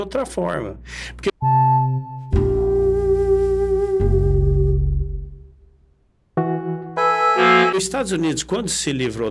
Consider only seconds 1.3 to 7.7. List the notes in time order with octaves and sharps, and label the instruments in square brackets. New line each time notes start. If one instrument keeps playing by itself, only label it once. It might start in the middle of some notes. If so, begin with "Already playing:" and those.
[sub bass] C3 [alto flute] A5
[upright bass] A#1 F2 [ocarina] G4
[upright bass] F#1 C#2
[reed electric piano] E3 F#4
[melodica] A4 E5 G#5 [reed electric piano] B4
[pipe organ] F3 A#3 [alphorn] F#4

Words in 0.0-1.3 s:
outra forma porque